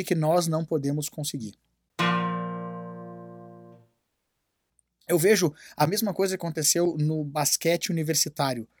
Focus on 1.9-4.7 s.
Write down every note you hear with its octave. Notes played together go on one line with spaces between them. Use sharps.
A#2 F3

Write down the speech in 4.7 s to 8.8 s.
Eu vejo a mesma coisa que aconteceu no basquete universitário